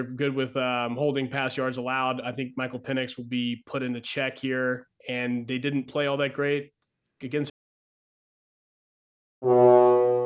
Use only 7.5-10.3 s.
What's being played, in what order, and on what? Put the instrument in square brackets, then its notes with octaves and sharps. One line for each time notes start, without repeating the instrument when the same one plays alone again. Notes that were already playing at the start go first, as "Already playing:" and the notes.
[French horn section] B2